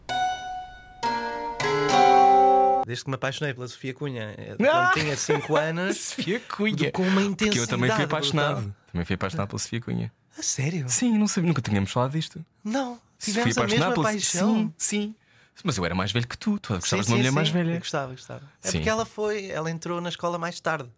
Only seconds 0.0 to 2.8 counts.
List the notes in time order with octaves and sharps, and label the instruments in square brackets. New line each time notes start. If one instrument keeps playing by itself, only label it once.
[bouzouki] F#5
A#3 D4
D3 G#4
G3 C4 C#5 F#5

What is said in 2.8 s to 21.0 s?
Desde que me apaixonei pela Sofia Cunha, eh, quando Ah! tinha 5 anos, Sofia Cunha. com uma intensidade. Porque eu também fui apaixonado. brutal. Também fui apaixonado pela Sofia Cunha. A sério? Sim, não sei, nunca tínhamos falado disto. Não. Sofia Tivemos a mesma pela- paixão. Sim, sim. Mas eu era mais velho que tu. Tu gostavas Sim, de uma sim, mulher mais sim. velha. Eu gostava, gostava. É Sim. porque ela foi, ela entrou na escola mais tarde.